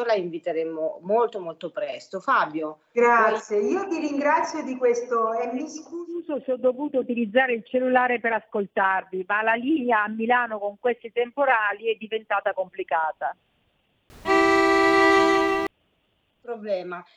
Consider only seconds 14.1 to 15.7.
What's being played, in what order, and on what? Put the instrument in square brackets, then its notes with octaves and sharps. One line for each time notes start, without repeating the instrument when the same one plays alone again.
[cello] E4 G4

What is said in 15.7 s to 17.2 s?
Problema.